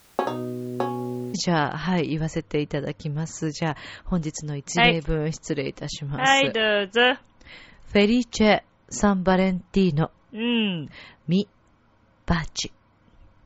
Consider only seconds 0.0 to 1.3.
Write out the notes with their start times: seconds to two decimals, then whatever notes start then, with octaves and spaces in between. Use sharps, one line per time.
0.19 C#4
0.27 B2 D#4
0.80 C#4